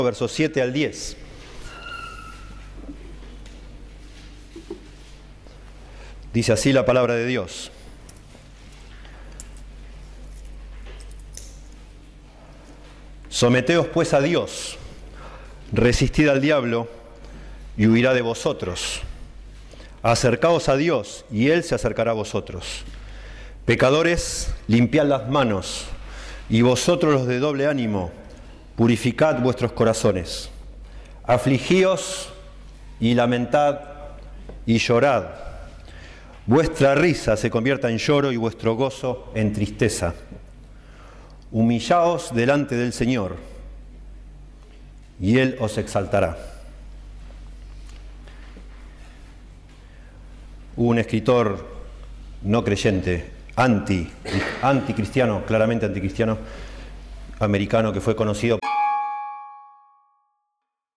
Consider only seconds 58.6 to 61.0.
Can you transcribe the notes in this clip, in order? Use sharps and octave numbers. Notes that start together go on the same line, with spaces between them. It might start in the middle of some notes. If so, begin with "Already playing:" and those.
G#5 C#6 D6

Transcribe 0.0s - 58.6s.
versos 7 al 10. Dice así la palabra de Dios. Someteos pues a Dios, resistid al diablo y huirá de vosotros. Acercaos a Dios y Él se acercará a vosotros. Pecadores, limpiad las manos, y vosotros los de doble ánimo, purificad vuestros corazones. Afligíos y lamentad y llorad. Vuestra risa se convierta en lloro y vuestro gozo en tristeza. Humillaos delante del Señor y Él os exaltará. Un escritor no creyente, anti, anticristiano, claramente anticristiano, americano que fue conocido